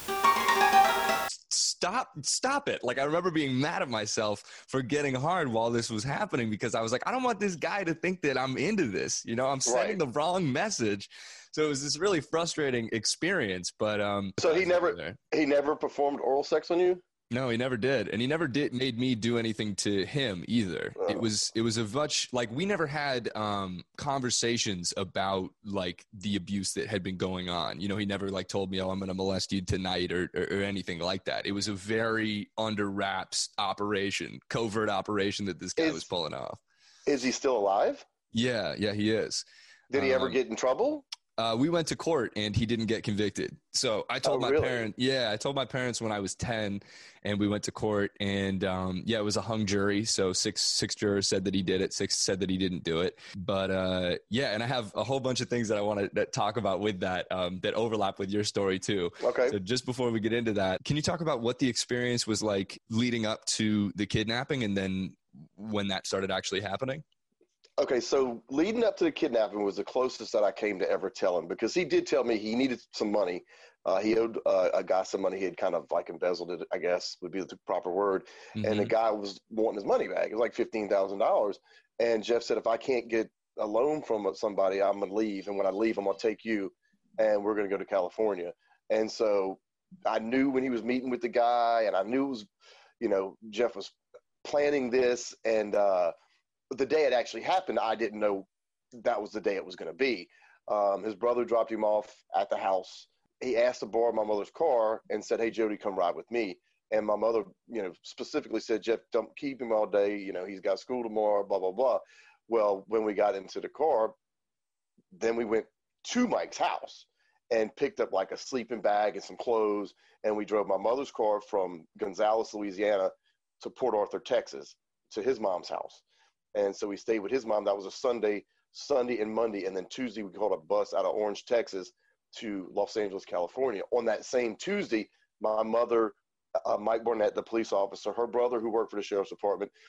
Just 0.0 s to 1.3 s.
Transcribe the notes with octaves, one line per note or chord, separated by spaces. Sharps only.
G4
A#4 C#6
C6
C#5
A#5
G4
G#5
G4 G5
E5
A#4
C#5 E5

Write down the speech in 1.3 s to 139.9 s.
stop stop it. Like i remember being mad at myself for getting hard while this was happening because i was like i don't want this guy to think that i'm into this you know? I'm sending right. the wrong message. So it was this really frustrating experience but um so he never he never performed oral sex on you no, he never did, and he never did made me do anything to him either. Oh. It was it was a much like we never had um, conversations about like the abuse that had been going on. You know, he never like told me, "Oh, I'm going to molest you tonight" or, or, or anything like that. It was a very under wraps operation, covert operation that this guy is, was pulling off. Is he still alive? Yeah, yeah, he is. Did he um, ever get in trouble? Uh, we went to court and he didn't get convicted. So I told oh, my really? parents, yeah, I told my parents when I was 10 and we went to court and, um, yeah, it was a hung jury. So six, six jurors said that he did it. Six said that he didn't do it. But, uh, yeah, and I have a whole bunch of things that I want to talk about with that, um, that overlap with your story too. Okay. So just before we get into that, can you talk about what the experience was like leading up to the kidnapping and then when that started actually happening? Okay, so leading up to the kidnapping was the closest that I came to ever telling because he did tell me he needed some money. Uh, he owed uh, a guy some money. He had kind of like embezzled it, I guess would be the proper word. Mm-hmm. And the guy was wanting his money back. It was like fifteen thousand dollars. And Jeff said, if I can't get a loan from somebody, I'm gonna leave. And when I leave, I'm gonna take you, and we're gonna go to California. And so I knew when he was meeting with the guy, and I knew it was, you know, Jeff was planning this, and uh, the day it actually happened, I didn't know that was the day it was going to be. Um, his brother dropped him off at the house. He asked to borrow my mother's car and said, "Hey, Jody, come ride with me." And my mother, you know, specifically said, "Jeff, don't keep him all day. You know, he's got school tomorrow." Blah blah blah. Well, when we got into the car, then we went to Mike's house and picked up like a sleeping bag and some clothes, and we drove my mother's car from Gonzales, Louisiana, to Port Arthur, Texas, to his mom's house. And so we stayed with his mom. That was a Sunday, Sunday and Monday. And then Tuesday, we called a bus out of Orange, Texas to Los Angeles, California. On that same Tuesday, my mother, uh, Mike Barnett, the police officer, her brother who worked for the sheriff's department,